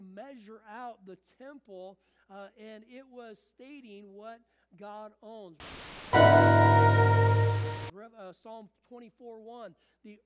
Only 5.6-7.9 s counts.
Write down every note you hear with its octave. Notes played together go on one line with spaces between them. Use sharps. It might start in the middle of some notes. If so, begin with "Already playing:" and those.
G#2 B2 D3 E4 A#4 F#5 B5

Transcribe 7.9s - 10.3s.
Re- uh, Psalm 24 1 The